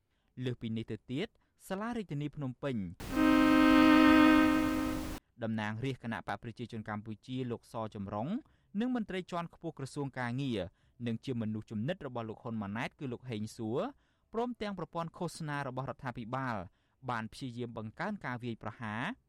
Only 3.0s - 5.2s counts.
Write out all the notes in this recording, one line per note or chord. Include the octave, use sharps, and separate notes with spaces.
C4 D#4